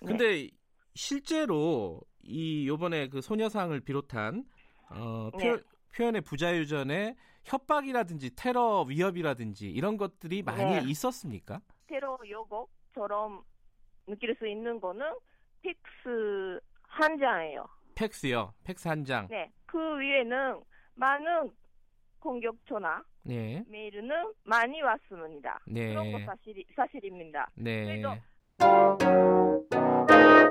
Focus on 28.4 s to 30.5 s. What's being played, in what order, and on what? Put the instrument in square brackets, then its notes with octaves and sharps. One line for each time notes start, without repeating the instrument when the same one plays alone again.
[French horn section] D2 G3 [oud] F4 F5
[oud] D#2 D#3 C#4 [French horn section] F#3
[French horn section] F#2 B2 D#3 [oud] B3
[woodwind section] C#2 D#4 D#5 [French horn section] A#2 A3 [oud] C4 F4